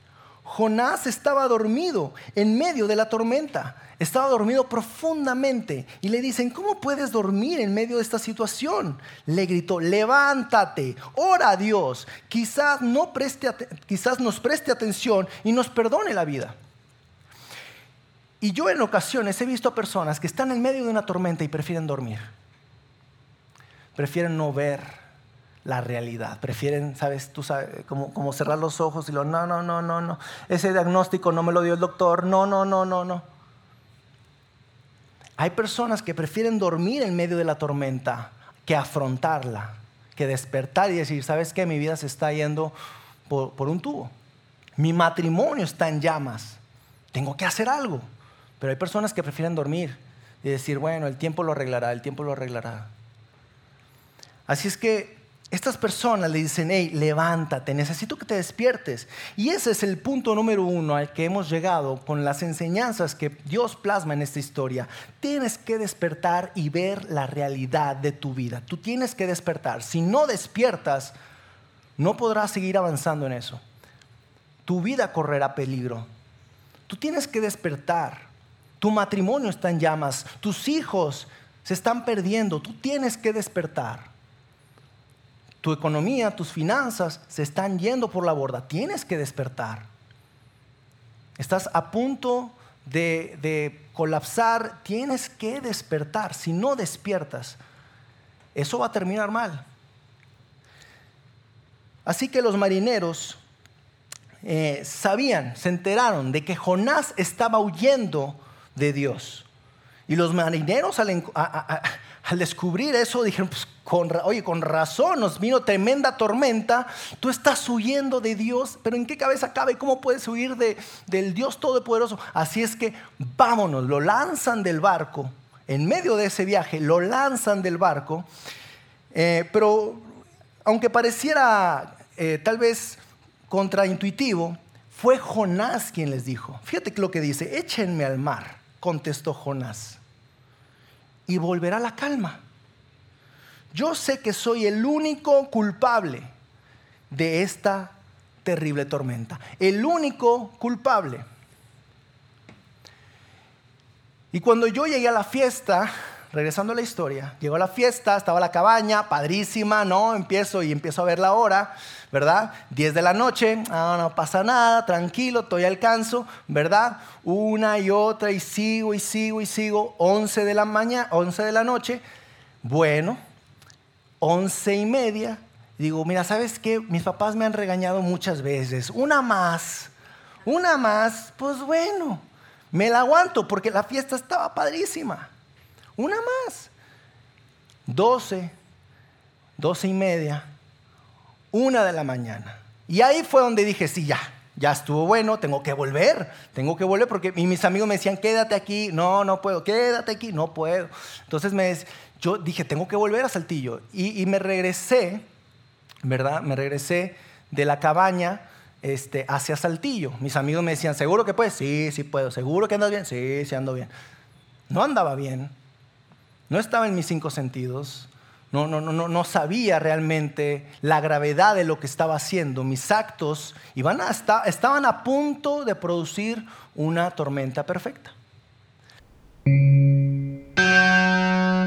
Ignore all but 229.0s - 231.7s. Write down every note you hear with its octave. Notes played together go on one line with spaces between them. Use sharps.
C#3
F#3 G6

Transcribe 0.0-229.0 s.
Jonás estaba dormido en medio de la tormenta, estaba dormido profundamente y le dicen, ¿cómo puedes dormir en medio de esta situación? Le gritó, levántate, ora a Dios, quizás, no preste, quizás nos preste atención y nos perdone la vida. Y yo en ocasiones he visto a personas que están en medio de una tormenta y prefieren dormir, prefieren no ver la realidad. Prefieren, ¿sabes? Tú sabes, como, cerrar los ojos y lo, no, no, no, no, no. Ese diagnóstico no me lo dio el doctor. No, no, no, no, no. Hay personas que prefieren dormir en medio de la tormenta que afrontarla, que despertar y decir, ¿sabes qué? Mi vida se está yendo por, por un tubo. Mi matrimonio está en llamas. Tengo que hacer algo. Pero hay personas que prefieren dormir y decir, bueno, el tiempo lo arreglará, el tiempo lo arreglará. Así es que estas personas le dicen, hey, levántate, necesito que te despiertes. Y ese es el punto número uno al que hemos llegado con las enseñanzas que Dios plasma en esta historia. Tienes que despertar y ver la realidad de tu vida. Tú tienes que despertar. Si no despiertas, no podrás seguir avanzando en eso. Tu vida correrá peligro. Tú tienes que despertar. Tu matrimonio está en llamas. Tus hijos se están perdiendo. Tú tienes que despertar tu economía, tus finanzas se están yendo por la borda. Tienes que despertar. Estás a punto de, colapsar. Tienes que despertar. Si no despiertas, eso va a terminar mal. Así que los marineros eh, sabían, se enteraron de que Jonás estaba huyendo de Dios. Y los marineros al, descubrir eso dijeron, pues oye, con razón nos vino tremenda tormenta, tú estás huyendo de Dios, pero ¿en qué cabeza cabe? ¿Cómo puedes huir de, del Dios Todopoderoso? Así es que vámonos, lo lanzan del barco, en medio de ese viaje, lo lanzan del barco, eh, pero aunque pareciera eh, tal vez contraintuitivo, fue Jonás quien les dijo, fíjate lo que dice, échenme al mar, contestó Jonás y volverá la calma. Yo sé que soy el único culpable de esta terrible tormenta. El único culpable. Y cuando yo llegué a la fiesta, regresando a la historia, llegó a la fiesta, estaba la cabaña, padrísima, ¿no? Empiezo y empiezo a ver la hora, ¿verdad? 10 de la noche, ah, no pasa nada, tranquilo, estoy alcanzo, ¿verdad? Una y otra y sigo y sigo y sigo, 11 de la mañana, 11 de la noche, bueno, 11 y media, digo, mira, ¿sabes qué? Mis papás me han regañado muchas veces, una más, una más, pues bueno, me la aguanto porque la fiesta estaba padrísima, una más, 12, 12 y media, una de la mañana. Y ahí fue donde dije, sí, ya, ya estuvo bueno, tengo que volver, tengo que volver porque mis amigos me decían, quédate aquí, no, no puedo, quédate aquí, no puedo. Entonces me, yo dije, tengo que volver a Saltillo. Y, me regresé, ¿verdad? Me regresé de la cabaña este, hacia Saltillo. Mis amigos me decían, ¿seguro que puedes? Sí, sí puedo. ¿Seguro que andas bien? Sí, sí ando bien. No andaba bien. No estaba en mis cinco sentidos no, no, no, no sabía realmente la gravedad de lo que estaba haciendo. Mis actos iban estaban a punto de producir una tormenta perfecta.